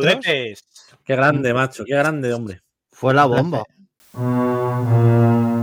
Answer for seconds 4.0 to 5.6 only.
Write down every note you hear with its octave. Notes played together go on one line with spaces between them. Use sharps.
B2
A#2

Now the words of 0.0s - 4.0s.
Saludetes. Qué grande, macho. Qué grande, hombre. Fue la bomba.